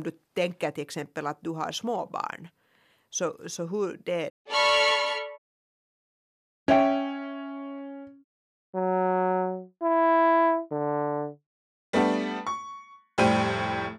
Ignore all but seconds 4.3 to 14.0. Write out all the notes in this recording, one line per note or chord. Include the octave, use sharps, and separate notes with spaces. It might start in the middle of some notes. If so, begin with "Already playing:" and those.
A4 D5 A5 B5 C#6 F6
C#4 C#5 E5 G5
F#3
E4
D3
G3 A3 B3 D4
C#6
F1 A2 G3 C5 G5 D#7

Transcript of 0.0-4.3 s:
du tänker till exempel att du har småbarn. Så, så hur, det,